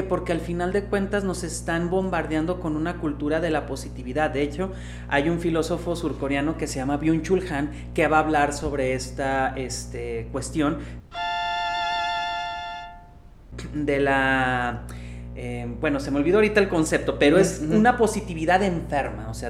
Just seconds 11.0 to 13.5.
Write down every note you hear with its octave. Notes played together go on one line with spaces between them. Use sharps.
F5 A5